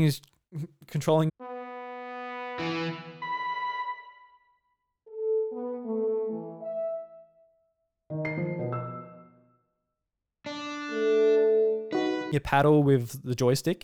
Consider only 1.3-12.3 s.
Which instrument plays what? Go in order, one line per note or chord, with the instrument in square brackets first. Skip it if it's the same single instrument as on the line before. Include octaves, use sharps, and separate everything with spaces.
[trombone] B3
[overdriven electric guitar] E3
[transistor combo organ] B5
[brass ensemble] A4
B3
A3
E3
E5
[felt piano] D#3
C7
F3
B2
E6
[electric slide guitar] D4
[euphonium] A3
[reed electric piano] D#4 F#4 [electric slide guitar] B4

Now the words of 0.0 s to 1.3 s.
is controlling